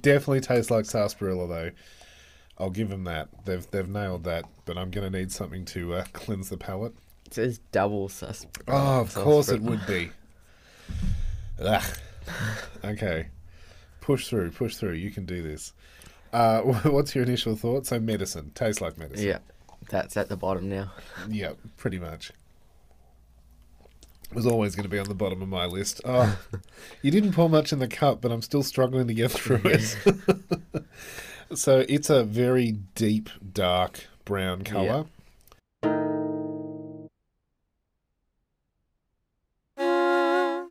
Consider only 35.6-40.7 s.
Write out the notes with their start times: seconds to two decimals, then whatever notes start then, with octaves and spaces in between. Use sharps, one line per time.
35.83 A2 D#3 D#4
39.79 C#4 F4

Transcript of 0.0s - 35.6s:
definitely tastes like sarsaparilla though. I'll give them that. They've they've nailed that. But I'm going to need something to uh, cleanse the palate. It says double sarsaparilla. Oh, of course it would be. Ugh. Okay. Push through, push through. You can do this. Uh, what's your initial thought? So, medicine. Tastes like medicine. Yeah. That's at the bottom now. Yeah, pretty much. Was always going to be on the bottom of my list. Oh, you didn't pour much in the cup, but I'm still struggling to get through it. so it's a very deep, dark brown color.